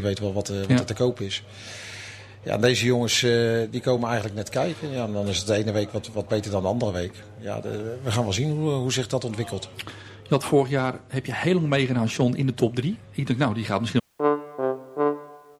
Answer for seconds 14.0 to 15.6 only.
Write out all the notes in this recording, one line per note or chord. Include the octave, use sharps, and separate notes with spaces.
D3
C3
D3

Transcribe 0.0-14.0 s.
weet wel wat, eh, wat Ja. er te koop is. Ja, deze jongens die komen eigenlijk net kijken. Ja, en dan is het de ene week wat, wat beter dan de andere week. Ja, de- we gaan wel zien hoe, hoe zich dat ontwikkelt. Je had vorig jaar, heb je heel lang meegedaan, John, in de top 3. Ik dacht, nou, die gaat misschien